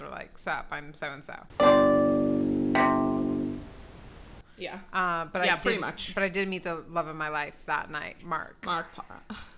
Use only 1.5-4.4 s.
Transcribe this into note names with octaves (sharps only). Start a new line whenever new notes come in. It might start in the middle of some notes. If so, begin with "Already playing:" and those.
G1 C4 D5
C3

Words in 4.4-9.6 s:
Yeah. Uh, but Yeah, I did, pretty much. But I did meet the love of my life that night, Mark. Mark Parra.